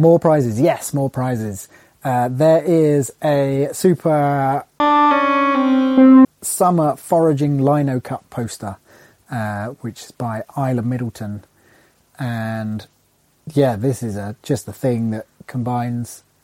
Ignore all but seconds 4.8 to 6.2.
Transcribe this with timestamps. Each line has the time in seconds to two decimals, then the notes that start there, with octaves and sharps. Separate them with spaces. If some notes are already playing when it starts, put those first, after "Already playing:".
Already playing: D4
5.11 C#4
5.54 C4
5.97 C4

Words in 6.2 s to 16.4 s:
summer foraging lino cut poster, uh, which is by Isla Middleton, and yeah, this is a, just a thing that combines